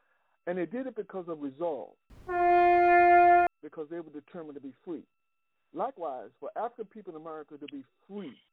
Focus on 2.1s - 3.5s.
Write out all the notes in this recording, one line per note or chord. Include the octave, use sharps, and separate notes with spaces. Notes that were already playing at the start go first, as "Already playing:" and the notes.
F4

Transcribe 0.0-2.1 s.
And they did it because of resolve,